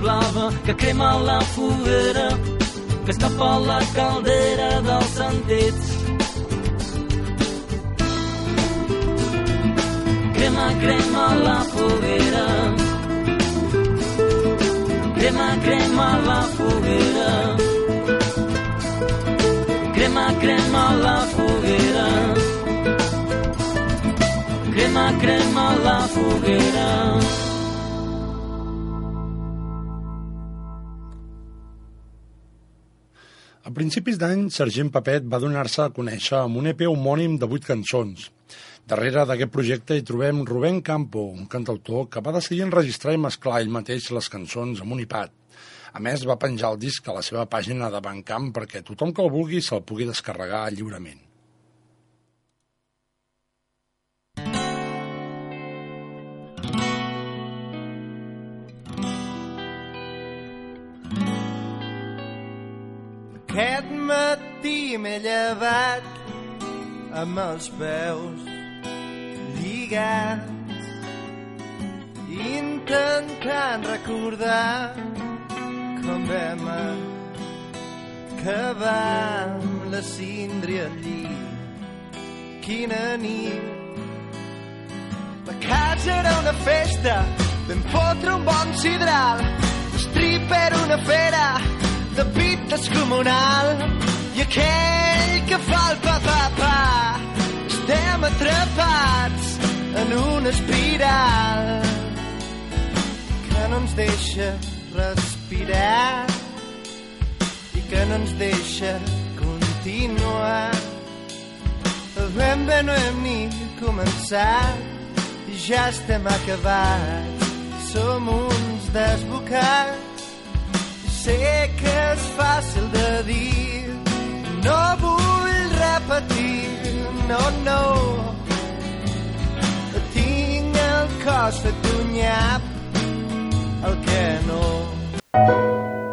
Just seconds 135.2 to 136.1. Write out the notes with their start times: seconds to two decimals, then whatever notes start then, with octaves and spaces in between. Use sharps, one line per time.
135.34 A2 D#5 F#5
135.48 B4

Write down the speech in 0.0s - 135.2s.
blava que crema la foguera que escapa la caldera dels sentits crema, crema la foguera. Crema, crema la foguera. Crema, crema la foguera. Crema, crema la foguera. A principis d'any, Sergent Papet va donar-se a conèixer amb un EP homònim de vuit cançons. Darrere d'aquest projecte hi trobem Rubén Campo, un cantautor que va decidir enregistrar i mesclar ell mateix les cançons amb un iPad. A més, va penjar el disc a la seva pàgina de Bandcamp perquè tothom que el vulgui se'l pugui descarregar lliurement. Aquest matí m'he llevat amb els peus lligats intentant recordar com vam acabar amb la síndria al llit quina nit. La casa era una festa vam fotre un bon sidral. Strip era una fera de pit descomunal i aquell que fa el pa-pa-pa estem atrapats en una espiral que no ens deixa respirar i que no ens deixa continuar. Ben bé no hem ni començat i ja estem acabats som uns desbocats. Sé que és fàcil de dir no vull repetir no, no tinc el cos fet un nyap el que no